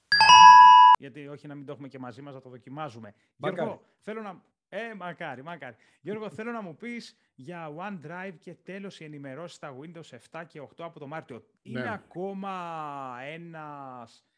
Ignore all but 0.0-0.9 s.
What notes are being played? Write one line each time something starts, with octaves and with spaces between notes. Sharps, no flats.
G#6
A5
B5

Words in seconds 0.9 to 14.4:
γιατί όχι να μην το έχουμε και μαζί μας, να το δοκιμάζουμε. Μακάρι. Γιώργο, θέλω να... Ε, μακάρι, μακάρι. Γιώργο, θέλω να μου πεις για OneDrive και τέλος οι ενημερώσεις στα Windows 7 και 8 από το Μάρτιο. Είναι Ναι. ακόμα ένας,